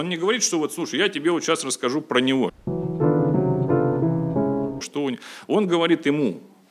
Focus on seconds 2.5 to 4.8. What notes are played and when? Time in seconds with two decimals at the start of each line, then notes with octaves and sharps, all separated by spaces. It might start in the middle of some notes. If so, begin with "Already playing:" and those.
2.67 E3 F#3
2.83 E3
3.00 D#3 B3 D4 F4 A4
3.17 C#3
3.34 C3 F#3
3.68 B3 D4 F4 A4
4.02 E3
4.35 G#3 C#4 E4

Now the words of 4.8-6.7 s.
Что он, он говорит ему.